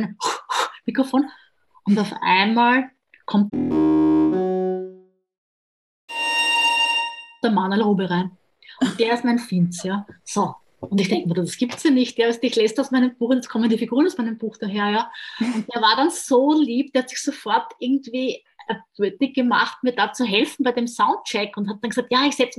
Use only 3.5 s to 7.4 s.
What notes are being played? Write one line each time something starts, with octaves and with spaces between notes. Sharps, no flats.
E1
D#2
F#3
A#5 F7